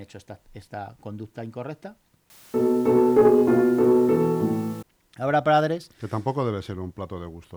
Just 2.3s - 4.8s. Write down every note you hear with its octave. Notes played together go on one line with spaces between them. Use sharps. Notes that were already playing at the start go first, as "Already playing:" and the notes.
B2 A4
B2 A4
B2 G#4
B2 F4
B2 A4
E3 A4
A2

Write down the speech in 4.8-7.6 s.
Habrá padres... Que tampoco debe ser un plato de gusto.